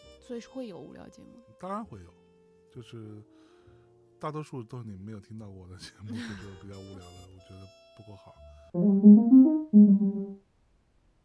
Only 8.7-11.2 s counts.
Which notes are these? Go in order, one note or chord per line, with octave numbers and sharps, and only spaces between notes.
F3
G#3
G3
G#3
A#3
C4
D#4
G#3
G3
G3
G3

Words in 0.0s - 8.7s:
所以是会有无聊节目。当然会有，就是大多数都是你们没有听到过的节目，就是比较无聊的，我觉得不够好，